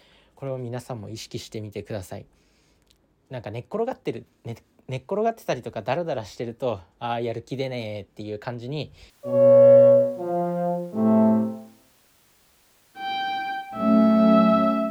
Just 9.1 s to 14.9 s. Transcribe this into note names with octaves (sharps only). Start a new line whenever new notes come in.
B2 C#5
F3
A2 C3 A3
G5
F#3 A3 C#4 E5